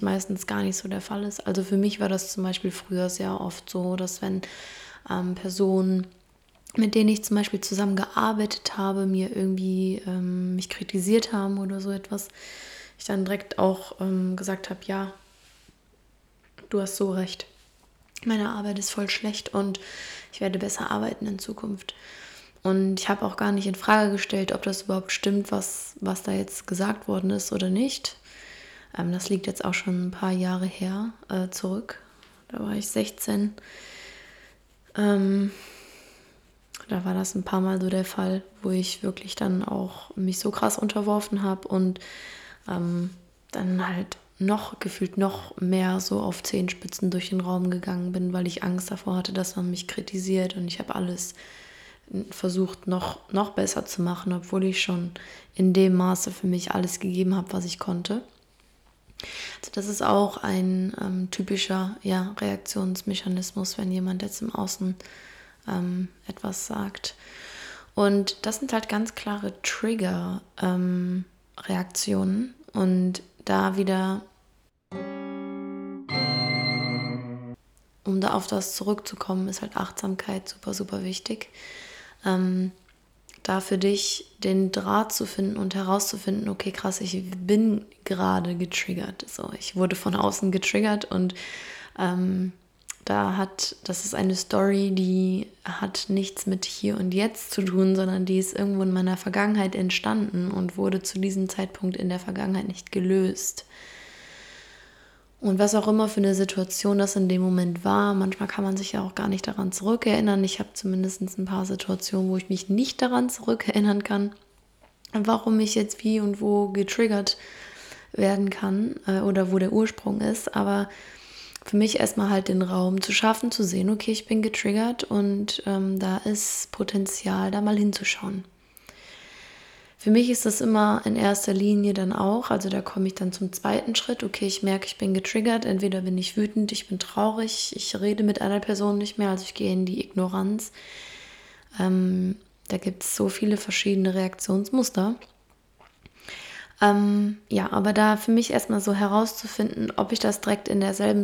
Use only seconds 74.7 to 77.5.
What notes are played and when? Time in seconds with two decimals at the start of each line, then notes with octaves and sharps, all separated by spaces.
74.91 G3 C#4
76.10 B2 D3 C4 C7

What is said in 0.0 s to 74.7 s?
meistens gar nicht so der Fall ist. Also für mich war das zum Beispiel früher sehr oft so, dass wenn ähm, Personen mit denen ich zum Beispiel zusammen gearbeitet habe, mir irgendwie ähm, mich kritisiert haben oder so etwas, ich dann direkt auch ähm, gesagt habe, ja, du hast so recht. Meine Arbeit ist voll schlecht und ich werde besser arbeiten in Zukunft. Und ich habe auch gar nicht in Frage gestellt, ob das überhaupt stimmt, was, was da jetzt gesagt worden ist oder nicht. Ähm, das liegt jetzt auch schon ein paar Jahre her äh, zurück. Da war ich 16. Ähm, da war das ein paar Mal so der Fall, wo ich wirklich dann auch mich so krass unterworfen habe und ähm, dann halt noch gefühlt noch mehr so auf Zehenspitzen durch den Raum gegangen bin, weil ich Angst davor hatte, dass man mich kritisiert und ich habe alles versucht noch, noch besser zu machen, obwohl ich schon in dem Maße für mich alles gegeben habe, was ich konnte. Also das ist auch ein ähm, typischer ja, Reaktionsmechanismus, wenn jemand jetzt im Außen ähm, etwas sagt. Und das sind halt ganz klare Trigger-Reaktionen. Ähm, und da wieder,